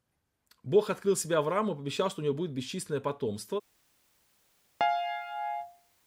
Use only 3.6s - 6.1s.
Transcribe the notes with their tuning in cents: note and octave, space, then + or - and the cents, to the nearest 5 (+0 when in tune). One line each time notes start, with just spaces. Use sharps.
F5 +0 G#5 +0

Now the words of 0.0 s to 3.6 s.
Бог открыл себя Аврааму, пообещал, что у него будет бесчисленное потомство.